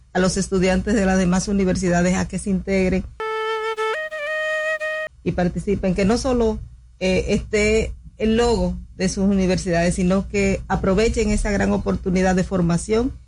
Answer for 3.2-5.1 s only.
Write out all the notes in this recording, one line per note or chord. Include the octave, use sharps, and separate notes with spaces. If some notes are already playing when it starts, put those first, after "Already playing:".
Already playing: A4
A4
D#5
D#5
D5
D#5
D#5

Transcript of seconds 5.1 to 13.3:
y participen, que no solo eh, esté el logo de sus universidades, sino que aprovechen esa gran oportunidad de formación